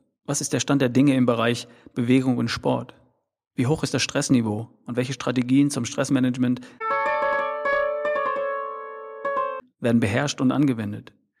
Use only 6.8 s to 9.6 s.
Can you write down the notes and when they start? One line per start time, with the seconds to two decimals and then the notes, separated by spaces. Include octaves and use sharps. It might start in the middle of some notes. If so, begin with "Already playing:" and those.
Already playing: A4
6.90 C#5
7.06 D5
7.22 C#5
7.32 C#5
7.39 D5
7.65 C#5
7.73 D5
8.05 D5
8.15 C#5
8.26 C5
8.36 C#5
9.25 C#5
9.36 C5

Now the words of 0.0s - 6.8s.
Was ist der Stand der Dinge im Bereich Bewegung und Sport? Wie hoch ist das Stressniveau und welche Strategien zum Stressmanagement